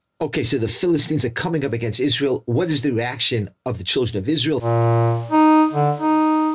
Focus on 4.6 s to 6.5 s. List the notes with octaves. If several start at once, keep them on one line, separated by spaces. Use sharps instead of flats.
A#2
D#4
D3
D#4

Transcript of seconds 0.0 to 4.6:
Okay, so the Philistines are coming up against Israel. What is the reaction of the children of Israel?